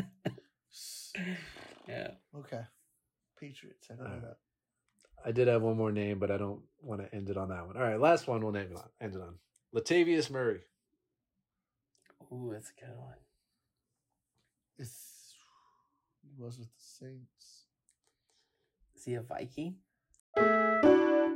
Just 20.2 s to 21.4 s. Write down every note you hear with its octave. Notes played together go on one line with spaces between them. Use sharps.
A3 G#4 E5
D4 E4 F#4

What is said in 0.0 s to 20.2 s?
Yeah. Okay, Patriots. I don't know Uh, that. I did have one more name, but I don't want to end it on that one. All right, last one we'll name it on. End it on. Latavius Murray. Ooh, that's a good one. It's he was with the Saints. Is he a Viking?